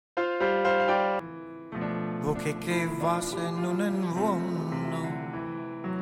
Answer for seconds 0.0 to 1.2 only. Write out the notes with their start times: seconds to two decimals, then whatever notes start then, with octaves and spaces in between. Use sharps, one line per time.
0.17 F4 C5 F5
0.40 G3 C5 F5
0.65 G3 C5 F5
0.80 F5
0.88 G3 D5 G5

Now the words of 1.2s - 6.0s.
Perché che va se non è buono